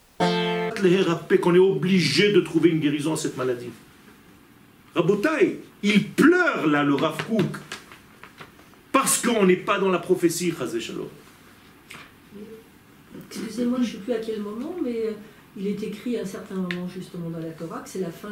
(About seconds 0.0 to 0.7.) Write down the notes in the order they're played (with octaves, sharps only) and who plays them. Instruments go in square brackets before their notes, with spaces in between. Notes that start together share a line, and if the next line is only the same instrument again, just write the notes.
[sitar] F3 A3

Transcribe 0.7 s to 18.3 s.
qu'on est obligé de trouver une guérison à cette maladie. Rabotai, il pleure là, le Rav parce qu'on n'est pas dans la prophétie, Chazé Shalom. Excusez-moi, je ne sais plus à quel moment, mais euh, il est écrit à un certain moment justement dans la Torah que c'est la fin